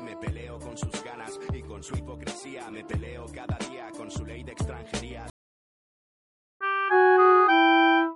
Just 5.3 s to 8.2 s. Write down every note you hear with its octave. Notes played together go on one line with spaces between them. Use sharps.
G4
F#4 G#5
G#4
E4 G5